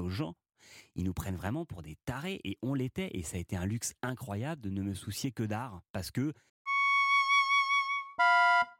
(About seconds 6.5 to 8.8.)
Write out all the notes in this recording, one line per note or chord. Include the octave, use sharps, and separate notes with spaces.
C#6
F5 B5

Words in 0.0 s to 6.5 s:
aux gens, Ils nous prennent vraiment pour des tarés et on l'était. Et ça a été un luxe incroyable de ne me soucier que d'art parce que